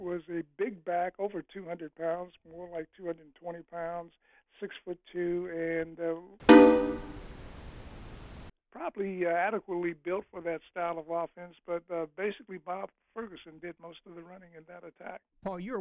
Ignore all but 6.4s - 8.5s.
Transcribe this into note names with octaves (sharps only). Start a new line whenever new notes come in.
A#3 D4 D#4 G4 B4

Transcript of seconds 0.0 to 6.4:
was a big back, over 200 pounds, more like 220 pounds, six foot two, and uh,